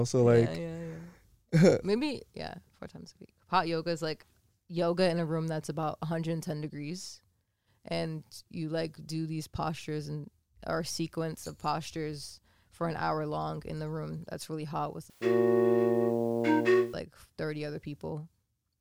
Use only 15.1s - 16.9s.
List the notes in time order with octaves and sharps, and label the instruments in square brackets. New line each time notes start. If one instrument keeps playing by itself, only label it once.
[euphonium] A#2 [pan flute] F#4
[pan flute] D#4
F#4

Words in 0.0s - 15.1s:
So like, yeah, yeah, yeah. Maybe yeah, four times a week. Hot yoga is like yoga in a room that's about 110 degrees, and you like do these postures and or sequence of postures for an hour long in the room that's really hot with